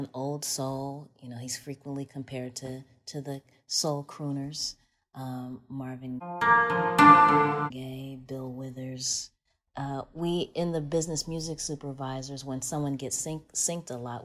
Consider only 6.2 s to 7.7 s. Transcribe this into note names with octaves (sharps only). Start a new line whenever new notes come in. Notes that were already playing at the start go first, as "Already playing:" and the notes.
Already playing: F3
A#3
F3
F3 D4
D3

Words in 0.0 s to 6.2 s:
an old soul. You know, he's frequently compared to to the soul crooners um, Marvin